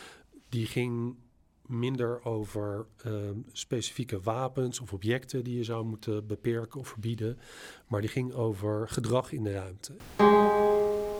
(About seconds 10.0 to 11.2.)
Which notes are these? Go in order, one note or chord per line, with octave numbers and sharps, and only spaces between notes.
G#3 G4